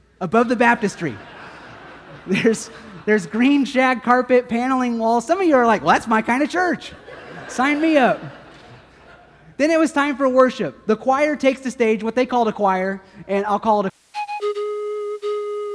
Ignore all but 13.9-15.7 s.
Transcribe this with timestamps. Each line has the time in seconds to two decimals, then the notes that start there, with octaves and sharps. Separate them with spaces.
14.15 G#5
14.27 G#5
14.41 G#4
14.55 G#4
15.22 G#4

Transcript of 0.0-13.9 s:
Above the baptistry. there's, there's green shag carpet, paneling walls. Some of you are like, well, that's my kind of church. Sign me up. Then it was time for worship. The choir takes the stage, what they call a choir, and I'll call it a